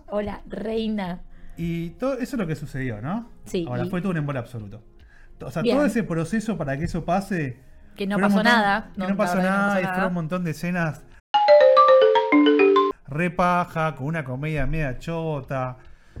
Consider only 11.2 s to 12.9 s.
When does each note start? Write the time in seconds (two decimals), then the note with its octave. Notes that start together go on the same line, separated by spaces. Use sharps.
11.34 G#5
11.48 D5
11.61 C5
11.77 D6
11.88 C5
12.02 A4
12.15 A#5
12.32 D4
12.46 A4
12.59 G4
12.76 C6